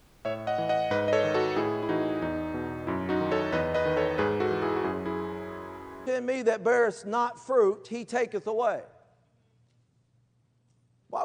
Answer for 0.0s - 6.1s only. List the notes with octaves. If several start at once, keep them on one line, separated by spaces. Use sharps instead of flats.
A2 C#5 E5
D#5 F#5
E3
D#5 F#5
G#2 B4 D#5
D#5
A4 C#5
D#3
F#4 A4
A2 E4 G#4
E4
E3 D#4 F#4
E2 D#4
B2
F#2 E4
D#4 F#4
D#3
A4 C#5
E2 B4 D#5
B4 D#5
D#3
A4 C#5
G#2 G#4 B4
F#4 A4
E3
E4 G#4
F#4
F#2 E4 G#4
E4 G#4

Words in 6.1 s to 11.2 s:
in me that beareth not fruit, he taketh away. Why